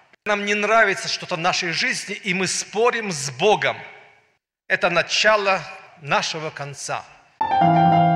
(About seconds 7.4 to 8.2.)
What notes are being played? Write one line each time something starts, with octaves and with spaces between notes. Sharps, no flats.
A5
G5
E3 F5
G5
E3
F5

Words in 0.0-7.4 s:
нам не нравится что-то в нашей жизни, и мы спорим с Богом. Это начало нашего конца.